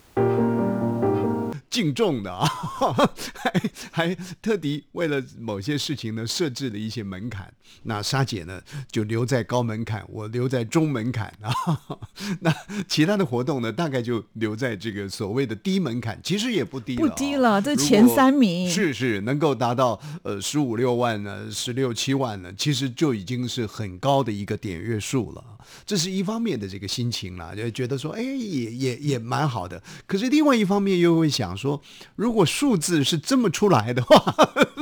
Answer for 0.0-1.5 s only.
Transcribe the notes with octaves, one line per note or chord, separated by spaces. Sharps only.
A#2 G4
A#3
G3
A#2
G#2 G4
A#3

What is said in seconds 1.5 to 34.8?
敬重的啊，还还特地为了某些事情呢设置了一些门槛。那莎姐呢就留在高门槛，我留在中门槛啊。那其他的活动呢，大概就留在这个所谓的低门槛，其实也不低了、不低了，这前三名是是能够达到呃十五六万呢，十六七万呢，其实就已经是很高的一个点阅数了。这是一方面的这个心情啦，就觉得说，哎，也也也蛮好的。可是另外一方面又会想说，如果数字是这么出来的话，